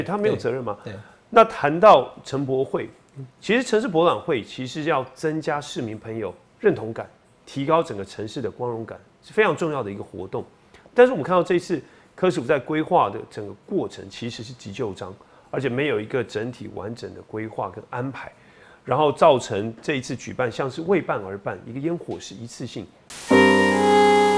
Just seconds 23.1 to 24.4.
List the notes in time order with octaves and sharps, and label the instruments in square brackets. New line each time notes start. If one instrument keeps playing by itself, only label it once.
[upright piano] G2 G3 C4 [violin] A#4
[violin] G#4